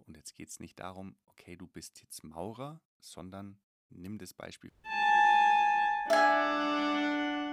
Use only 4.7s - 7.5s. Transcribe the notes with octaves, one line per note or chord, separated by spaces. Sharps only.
G#5 A5
D4 E5 F#5 G#5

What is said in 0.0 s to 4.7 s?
Und jetzt geht es nicht darum, okay, du bist jetzt Maurer, sondern nimm das Beispiel